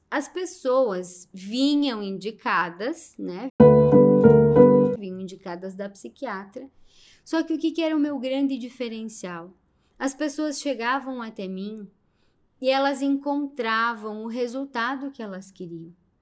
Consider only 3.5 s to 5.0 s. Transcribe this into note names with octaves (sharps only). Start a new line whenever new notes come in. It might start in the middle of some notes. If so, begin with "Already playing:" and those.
D2 B4
D3 G3 B3 B4
D2 A#4
D3 G3 B3 B4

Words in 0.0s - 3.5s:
As pessoas vinham indicadas, né?